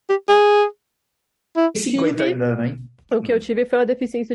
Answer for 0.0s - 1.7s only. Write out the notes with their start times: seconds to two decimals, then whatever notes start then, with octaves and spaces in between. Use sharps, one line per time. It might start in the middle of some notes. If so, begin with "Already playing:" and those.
0.09 G4
0.29 G#4
1.57 E4